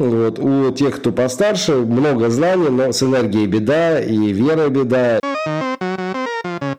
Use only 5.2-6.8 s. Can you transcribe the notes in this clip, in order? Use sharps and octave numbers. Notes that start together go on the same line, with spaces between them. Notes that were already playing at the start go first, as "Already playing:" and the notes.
C#4
D#5
D#3
C4
F#3
F#3
C4
A#4
F3
C#3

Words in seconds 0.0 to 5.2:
Вот. У тех, кто постарше, много знаний, но с энергией беда и верой беда.